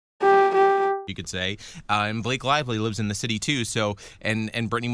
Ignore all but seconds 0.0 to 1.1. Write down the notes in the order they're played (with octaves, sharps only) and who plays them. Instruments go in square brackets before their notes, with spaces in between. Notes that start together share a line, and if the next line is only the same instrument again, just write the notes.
[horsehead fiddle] G4
G4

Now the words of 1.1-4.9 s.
you could say. Uh, and Blake Lively lives in the city too. So and and Brittany